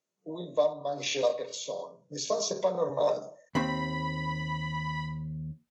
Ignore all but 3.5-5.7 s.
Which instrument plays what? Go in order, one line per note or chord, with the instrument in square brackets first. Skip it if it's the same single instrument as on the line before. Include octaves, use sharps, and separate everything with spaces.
[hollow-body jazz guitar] D#2 C4 [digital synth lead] B5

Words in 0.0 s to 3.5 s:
où il va manger la personne. Mais ça, c'est pas normal.